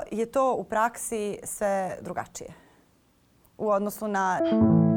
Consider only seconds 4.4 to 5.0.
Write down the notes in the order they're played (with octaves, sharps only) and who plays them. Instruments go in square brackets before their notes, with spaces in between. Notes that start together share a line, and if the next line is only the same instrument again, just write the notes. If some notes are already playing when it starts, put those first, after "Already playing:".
Already playing: [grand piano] E4
[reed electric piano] A3
[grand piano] A2
[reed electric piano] E3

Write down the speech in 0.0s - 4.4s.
je to u praksi sve drugačije? U odnosu na,